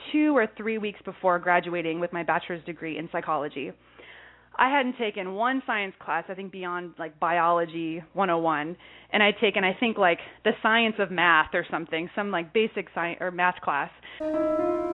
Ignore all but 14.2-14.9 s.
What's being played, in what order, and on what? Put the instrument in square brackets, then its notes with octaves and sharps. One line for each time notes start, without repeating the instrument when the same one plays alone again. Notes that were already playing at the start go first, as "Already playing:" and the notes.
Already playing: [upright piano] D#4
E4
F4